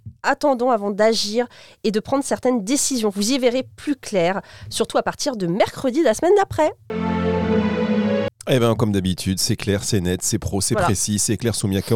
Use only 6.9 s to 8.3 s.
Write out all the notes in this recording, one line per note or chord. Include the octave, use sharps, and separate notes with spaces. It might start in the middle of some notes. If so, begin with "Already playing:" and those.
Already playing: F2 F3 A3 A4
A2 G#3 B4
G#2 G#3 C#5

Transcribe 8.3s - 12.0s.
Eh bien, comme d'habitude, c'est clair, c'est net, c'est pro, c'est précis, c'est clair, Soumiaka